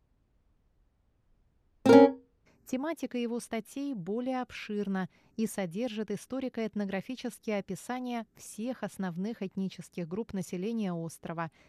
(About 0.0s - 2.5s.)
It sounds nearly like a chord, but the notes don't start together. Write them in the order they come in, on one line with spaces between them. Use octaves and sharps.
C4 A#4 C#4